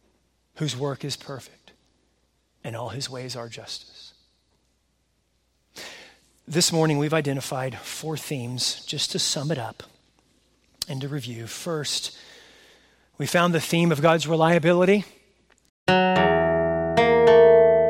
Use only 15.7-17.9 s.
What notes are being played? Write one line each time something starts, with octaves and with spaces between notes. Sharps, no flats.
F#3
E2
A#3
A3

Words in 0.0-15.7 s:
whose work is perfect and all his ways are justice. This morning, we've identified four themes just to sum it up and to review. First, we found the theme of God's reliability.